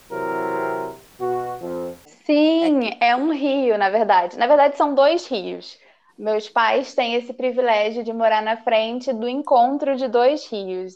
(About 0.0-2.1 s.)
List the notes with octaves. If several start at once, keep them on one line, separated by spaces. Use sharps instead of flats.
C3 E3 F#3 C4 E4 A#4
B2 F#4
F2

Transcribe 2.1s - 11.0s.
Sim, é, é um rio, na verdade. Na verdade, são dois rios. Meus pais têm esse privilégio de morar na frente do encontro de dois rios.